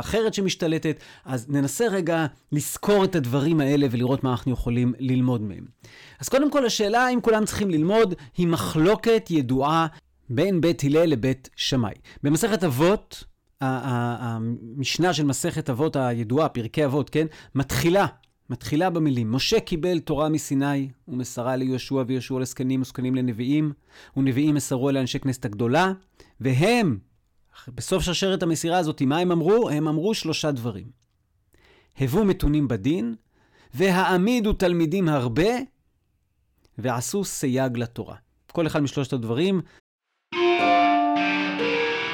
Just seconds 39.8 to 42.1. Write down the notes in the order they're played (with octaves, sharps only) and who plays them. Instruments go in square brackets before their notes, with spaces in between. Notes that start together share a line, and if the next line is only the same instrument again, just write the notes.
[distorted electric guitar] D#4 C6 [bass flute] F4
[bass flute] D4 [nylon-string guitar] D5 F5
[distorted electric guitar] F#2 G3
[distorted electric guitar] E3 G4 [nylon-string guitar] A#4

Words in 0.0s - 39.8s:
אחרת שמשתלטת, אז ננסה רגע לזכור את הדברים האלה ולראות מה אנחנו יכולים ללמוד מהם. אז קודם כל השאלה האם כולם צריכים ללמוד, היא מחלוקת ידועה בין בית הלל לבית שמאי. במסכת אבות, המשנה של מסכת אבות הידועה, פרקי אבות, כן, מתחילה מתחילה במילים, משה קיבל תורה מסיני, ומסרה ליהושע ויהושע לזקנים וזקנים לנביאים, ונביאים מסרו אל אנשי כנסת הגדולה, והם, בסוף שרשרת המסירה הזאת, מה הם אמרו? הם אמרו שלושה דברים. הבו מתונים בדין, והעמידו תלמידים הרבה, ועשו סייג לתורה. כל אחד משלושת הדברים